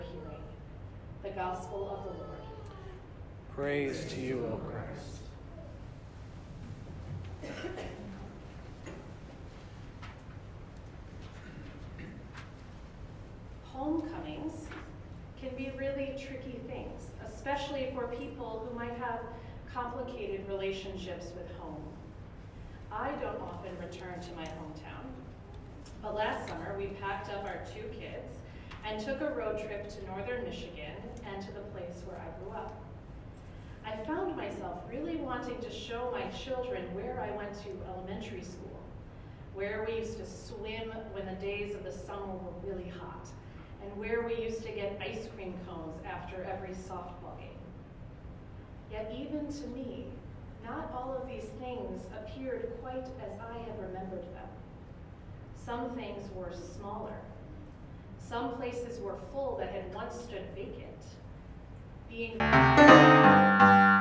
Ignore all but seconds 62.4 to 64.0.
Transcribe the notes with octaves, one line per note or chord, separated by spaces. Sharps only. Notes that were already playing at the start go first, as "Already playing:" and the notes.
Already playing: D2
C3
D4
D3 C4 D#4
G2
G2